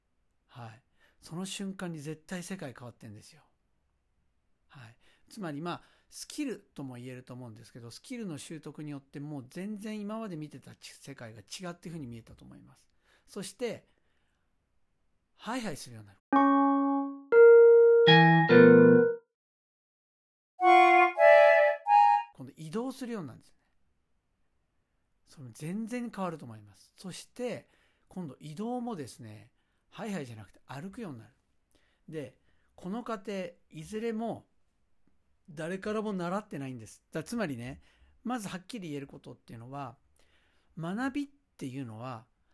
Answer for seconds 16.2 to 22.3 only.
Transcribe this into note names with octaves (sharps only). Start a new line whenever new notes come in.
C#4 C#6
A#4
E3 G#5 A#6
B2 F3 A3 A#4 B4
F4 F#5 C#6
D5 E5 G#5
G#5 A#5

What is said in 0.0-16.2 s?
はい。その瞬間に絶対世界変わってんですよ。はい。つまりまあ、スキルとも言えると思うんですけど、スキルの習得によってもう全然今まで見てた世界が違うっていうふうに見えたと思います。そして、ハイハイするようになる。